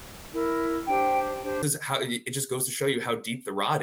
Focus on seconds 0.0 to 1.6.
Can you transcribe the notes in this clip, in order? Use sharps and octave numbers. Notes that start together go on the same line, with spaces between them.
E4 A#4
D4 G4 C5 G5
D4 G4 C5